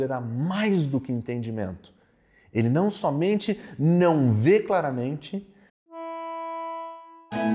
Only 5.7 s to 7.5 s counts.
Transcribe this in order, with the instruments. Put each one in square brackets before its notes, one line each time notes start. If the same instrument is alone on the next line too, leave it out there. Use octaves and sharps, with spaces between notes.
[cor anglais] E4
[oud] A3 B3 E4 [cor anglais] G#5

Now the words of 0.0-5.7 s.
era mais do que entendimento. Ele não somente não vê claramente,